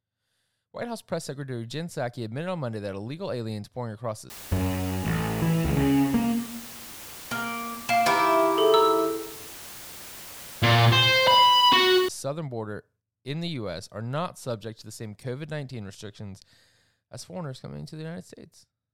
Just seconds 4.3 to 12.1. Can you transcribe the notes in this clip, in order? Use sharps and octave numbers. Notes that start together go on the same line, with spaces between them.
F#2
A1
E3
C#2
C#3
A#3
A#3
A#3 F5 E7
D#3 E4 G4
G#4 A4
A#5 E6
A#2
C5
B5
F#4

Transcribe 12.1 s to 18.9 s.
southern border in the U.S. are not subject to the same COVID 19 restrictions as foreigners coming into the United States.